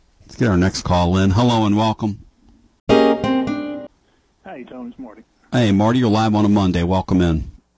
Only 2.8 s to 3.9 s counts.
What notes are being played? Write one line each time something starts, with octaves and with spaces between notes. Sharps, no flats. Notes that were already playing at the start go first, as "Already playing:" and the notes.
A#3 C#4 G4 G#4 A#4 D#5
C4
D4